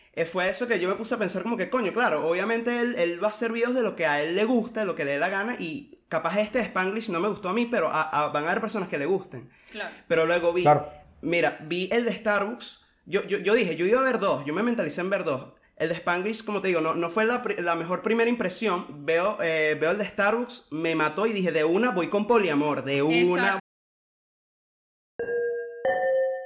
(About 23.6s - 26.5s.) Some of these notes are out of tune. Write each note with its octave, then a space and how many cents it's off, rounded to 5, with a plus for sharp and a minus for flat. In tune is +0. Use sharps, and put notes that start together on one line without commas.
A#4 +30
C5 +15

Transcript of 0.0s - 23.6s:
es- fue eso que yo me puse a pensar como que, coño, claro, obviamente él, él va a hacer videos de lo que a él le gusta, de lo que le dé la gana y capaz este de Spanglish no me gustó a mí, pero a- a- van a haber personas que le gusten. Claro. Pero luego vi, Claro. mira, vi el de Starbucks. Yo, yo, yo dije, yo iba a ver dos, yo me mentalicé en ver dos. El de Spanglish, como te digo, no, no fue la, la mejor primera impresión. Veo, eh, veo el de Starbucks, me mató y dije, de una voy con poliamor, de una Exacto.